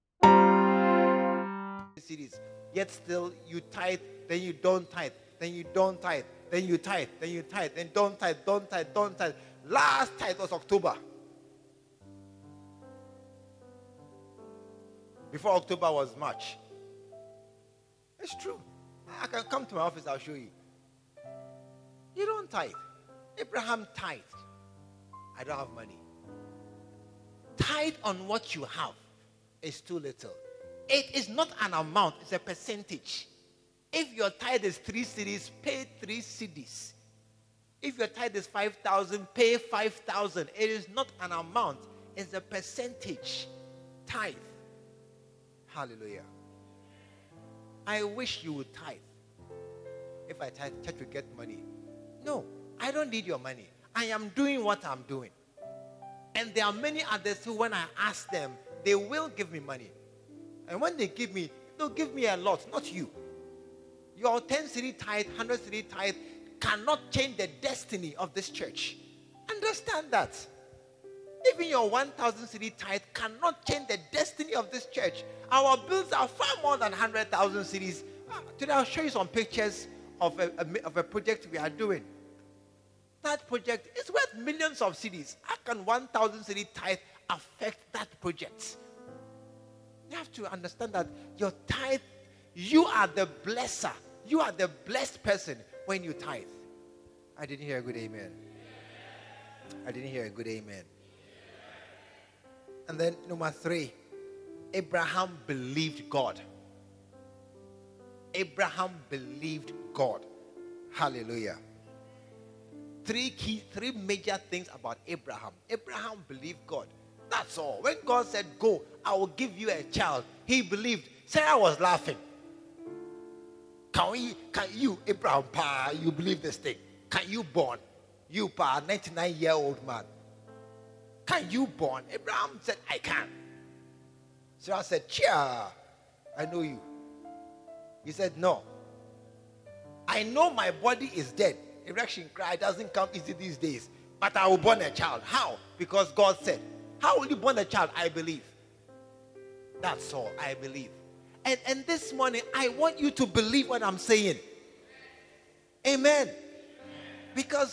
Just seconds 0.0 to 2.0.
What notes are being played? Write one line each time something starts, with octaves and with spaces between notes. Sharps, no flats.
G3 C4 F4 A#5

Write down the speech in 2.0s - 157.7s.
cedis. Yet, still, you tithe, then you don't tithe, then you don't tithe, then you tithe, then you tithe, then don't tithe, don't tithe, don't tithe. Last tithe was October. before October was March. It's true. I can come to my office, I'll show you. You don't tithe. Abraham tithed. I don't have money. Tithe on what you have is too little. It is not an amount, it's a percentage. If your tithe is three cedis, pay three cedis. If your tithe is 5,000, pay 5,000. It is not an amount, it's a percentage. Tithe. Hallelujah. I wish you would tithe. If I tithe, church will get money. No, I don't need your money. I am doing what I'm doing. And there are many others who, when I ask them, they will give me money. And when they give me, they'll give me a lot, not you. Your 10 cedi tithe, 100 cedi tithe cannot change the destiny of this church. Understand that. Even your 1,000 cedi tithe cannot change the destiny of this church. Our bills are far more than 100,000 cedis. Ah, today I'll show you some pictures of a, of a project we are doing. That project is worth millions of cedis. How can 1,000 cedi tithe affect that project? You have to understand that your tithe, you are the blesser. You are the blessed person when you tithe. I didn't hear a good amen. I didn't hear a good amen. And then number three, Abraham believed God. Abraham believed God. Hallelujah. Three key, three major things about Abraham. Abraham believed God. That's all. When God said, Go, I will give you a child, he believed. Sarah was laughing. Can we, can you, Abraham, pa, you believe this thing? Can you born? You, pa, 99 year old man. Can you born? Abraham said, I can. Sarah said, Cheer, I know you. He said, No. I know my body is dead. Erection cry doesn't come easy these days. But I will born a child. How? Because God said. How will you born a child? I believe. That's all. I believe. And, and this morning, I want you to believe what I'm saying. Amen. Because